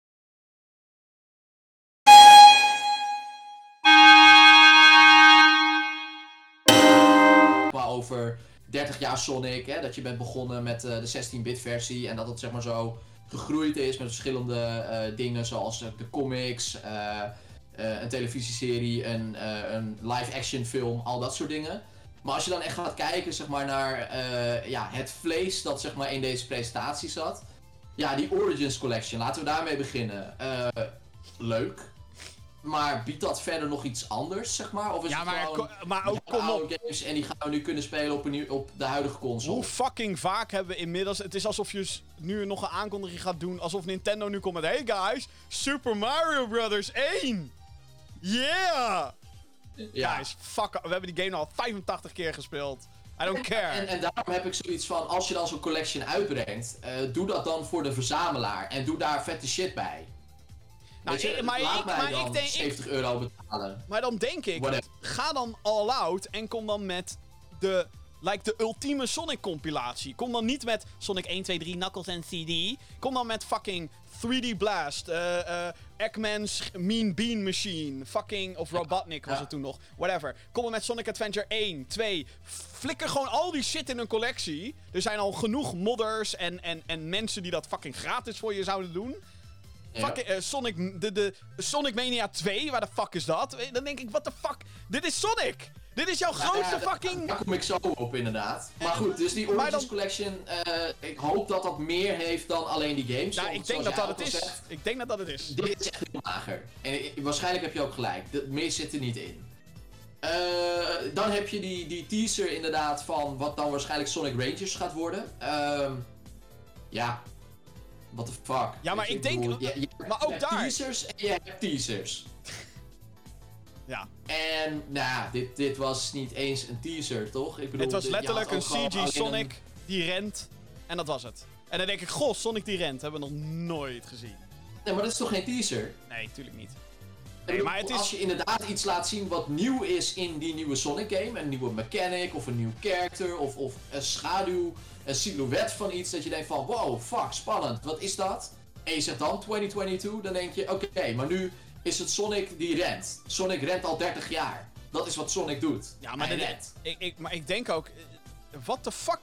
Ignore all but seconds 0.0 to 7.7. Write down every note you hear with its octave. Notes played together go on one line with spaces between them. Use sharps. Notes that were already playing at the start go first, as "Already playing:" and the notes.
G#5
D#4 G#5 C#6
G2 D#4 C5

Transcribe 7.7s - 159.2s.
maar, over 30 jaar Sonic. Hè, dat je bent begonnen met de 16-bit versie. En dat het, zeg maar, zo gegroeid is met verschillende dingen. Zoals de comics, een televisieserie, een, een live-action film. Al dat soort dingen. Maar als je dan echt gaat kijken, zeg maar, naar ja, het vlees dat, zeg maar, in deze presentatie zat... Ja, die Origins Collection, laten we daarmee beginnen. Eh, leuk. Maar biedt dat verder nog iets anders, zeg maar? Of is Ja, het maar, gewoon ko- maar ook kom op. games en die gaan we nu kunnen spelen op, een op de huidige console? Hoe fucking vaak hebben we inmiddels... Het is alsof je nu nog een aankondiging gaat doen. Alsof Nintendo nu komt met... Hey guys, Super Mario Brothers 1! Yeah! ja. Guys, fuck. We hebben die game al 85 keer gespeeld. I don't care. En, en daarom heb ik zoiets van, als je dan zo'n collection uitbrengt, eh, doe dat dan voor de verzamelaar en doe daar vette shit bij. Nou, je, ik- maar laat ik- mij maar dan ik denk- ik- 70 euro betalen. Maar dan denk ik, ga dan all out en kom dan met de, like de ultieme Sonic compilatie. Kom dan niet met Sonic 1, 2, 3, Knuckles en CD. Kom dan met fucking 3D Blast, eh eh Eggman's Mean Bean Machine, fucking, of Robotnik was Ja. het toen nog, whatever. Kom dan met Sonic Adventure 1, 2. Flikker gewoon al die shit in een collectie. Er zijn al genoeg modders en, en, en mensen die dat fucking gratis voor je zouden doen. Ja. Fucking eh, Sonic, de, de Sonic Mania 2, waar de fuck is dat? Eh, Dan denk ik, what the fuck? Dit is Sonic! Dit is jouw grootste Ja, fucking... Daar kom ik zo op, inderdaad. Maar goed, dus die Origins dan- Collection, eh, ik hoop dat dat meer heeft dan alleen die games. Nou, ik denk dat dat het is. zegt, Ik denk dat dat het is. Dit is echt heel mager. En waarschijnlijk heb je ook gelijk. Dat meer zit er niet in. Eh, dan heb je die, die teaser inderdaad van wat dan waarschijnlijk Sonic Rangers gaat worden. Ehm, ja. What the fuck. Ja, maar ik denk- bedoel, je- je- maar ook daar- teasers en je hebt teasers. Ja. En nou, dit, dit was niet eens een teaser, toch? Ik bedoel, Het was dit- je letterlijk een CG Sonic die rent. En dat was het. En dan denk ik, goh, Sonic die rent. Hebben we nog nooit gezien. Nee, maar dat is toch geen teaser? Nee, tuurlijk niet. Nee, maar het is- Als je inderdaad iets laat zien wat nieuw is in die nieuwe Sonic game, een nieuwe mechanic of een nieuw character of, of een schaduw, een silhouet van iets dat je denkt van wow, fuck, spannend, wat is dat? En je zegt dan 2022, dan denk je oké, maar nu is het Sonic die rent. Sonic rent al 30 jaar. Dat is wat Sonic doet. Ja, maar, Hij de- rent. ik, ik, maar ik denk ook... eh, Wat de fuck